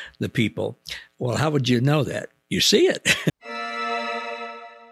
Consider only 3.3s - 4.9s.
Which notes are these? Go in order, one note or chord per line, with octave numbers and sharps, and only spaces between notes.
A#3 D5 F5 E6 B6